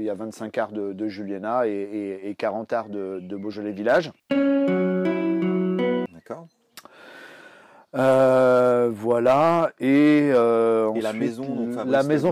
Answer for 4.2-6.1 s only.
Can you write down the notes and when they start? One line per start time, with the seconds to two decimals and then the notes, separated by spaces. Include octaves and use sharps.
4.31 C#4
4.68 F#3
5.05 E4
5.42 F#3
5.79 B3